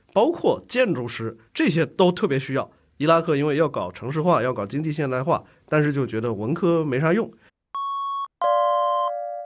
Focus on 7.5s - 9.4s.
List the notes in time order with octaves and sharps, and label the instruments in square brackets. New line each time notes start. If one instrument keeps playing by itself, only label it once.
[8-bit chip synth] C#6
[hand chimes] D5 F5 [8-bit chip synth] C6